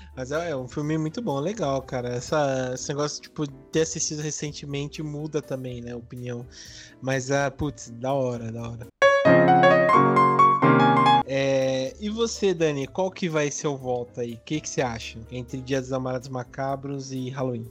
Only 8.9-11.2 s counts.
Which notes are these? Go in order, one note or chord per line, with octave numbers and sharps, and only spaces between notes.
C#5
C#3 F3 C4 D#5
F#5
C#5
D#5
C6
C#3 F#3 A#3 C#6
C6
C#6
C3 D#3 A#3 C#4 C6
G#5
C6
G#5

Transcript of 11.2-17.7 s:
É, e você, Dani, qual que vai ser o volta aí? O que, que você acha entre Dia dos Namorados Macabros e Halloween?